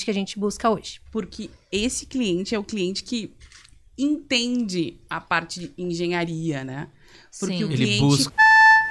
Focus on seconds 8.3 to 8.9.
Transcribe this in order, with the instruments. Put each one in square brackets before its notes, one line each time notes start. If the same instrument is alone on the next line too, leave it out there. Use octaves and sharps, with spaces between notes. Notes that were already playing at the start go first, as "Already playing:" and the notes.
[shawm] A5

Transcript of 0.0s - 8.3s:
que a gente busca hoje. Porque esse cliente é o cliente que entende a parte de engenharia, né? Porque Sim. o Ele cliente busca.